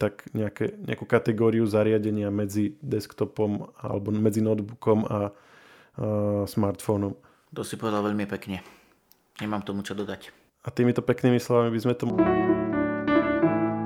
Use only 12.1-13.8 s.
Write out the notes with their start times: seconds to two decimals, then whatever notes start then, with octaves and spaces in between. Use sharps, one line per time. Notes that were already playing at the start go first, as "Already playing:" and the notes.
Already playing: A2 F#3
12.18 E4
12.26 F#4
12.49 E4
12.73 D4
13.08 D4
13.15 E4
13.22 D4
13.42 A2 E3 E4